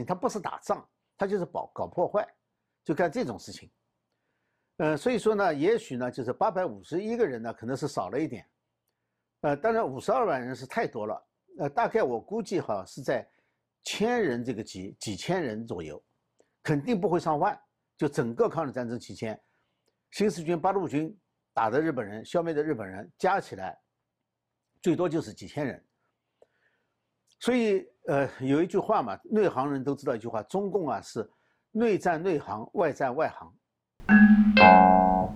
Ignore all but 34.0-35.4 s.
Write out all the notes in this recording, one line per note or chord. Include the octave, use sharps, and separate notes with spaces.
G#3 A3
F#2 C5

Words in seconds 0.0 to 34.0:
他不是打仗，他就是搞搞破坏，就干这种事情。呃，所以说呢，也许呢，就是八百五十一个人呢，可能是少了一点。呃，当然五十二万人是太多了。呃，大概我估计哈是在千人这个级，几千人左右，肯定不会上万。就整个抗日战争期间，新四军、八路军打的日本人、消灭的日本人加起来，最多就是几千人。所以，呃，有一句话嘛，内行人都知道一句话：中共啊是内战内行，外战外行。